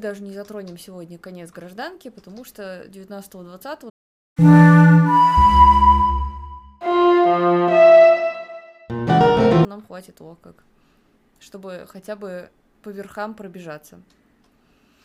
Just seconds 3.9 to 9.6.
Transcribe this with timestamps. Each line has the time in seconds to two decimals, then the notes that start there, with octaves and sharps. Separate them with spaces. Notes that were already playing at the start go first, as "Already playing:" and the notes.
4.39 E3 D4
5.07 B5
5.37 C#2
6.84 F4
7.28 F3
7.71 E5
8.90 A#2
9.07 C#3 E3 G#3 D5 F#5
9.21 A#4
9.37 A3 C4 A#4
9.51 D#3 E3 C4 F4